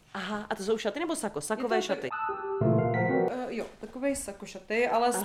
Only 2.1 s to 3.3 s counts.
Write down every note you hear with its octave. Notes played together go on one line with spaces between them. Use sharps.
A5 D#6 E6 F#6
G4
A#2 C#3 E3 A3 F4 A#4
F5
F3 A#4 F#5 B6
C4 F4 F#4 B4 D5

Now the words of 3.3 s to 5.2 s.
Uh, jo, takové sako šaty, ale Aha.